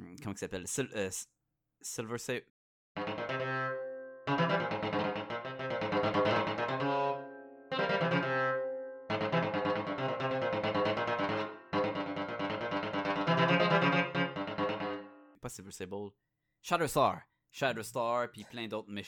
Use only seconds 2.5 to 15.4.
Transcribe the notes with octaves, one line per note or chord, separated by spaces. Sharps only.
G2
G#2
A#2
C3
C3
C#3
C3 E3
E3 G3
A#2
G#2
G#2
G2
G#2
G2
G#2
A#2
C3
C3
A#2
G#2
G2
G#2
G2
G#2
A#2
G#2
G#2
A#2
C3
C#3
C4
G3 A#3
G3 A#3
C3 E3
C#3 F3
C3
G#2
G#2
C3 E3
G#2
G2
G2
G#2
G2
C3
A#2
C3
C3
A#2
G#2
G#2
G2
G#2
A#2
A#2
G2
G#2
G2
G#2
G2
G2
G2
A#2
G2
G#2
A#2
G2
G#2
G2
G2
G2
C3 E3
C3 E3
C#3 F3
F3 G#3
E3 G3
C#3 F3
C#3 F3
C#3 F3
G2
G#2
G2
G#2
G2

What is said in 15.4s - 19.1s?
Pas Silver Sable. Shatterstar. Shatterstar, puis plein d'autres